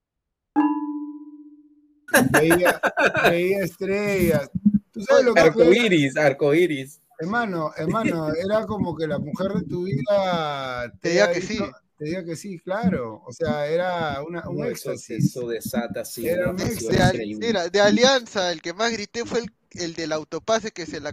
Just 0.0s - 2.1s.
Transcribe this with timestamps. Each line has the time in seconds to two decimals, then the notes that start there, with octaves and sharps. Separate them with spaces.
0.56 D4 D#4 B5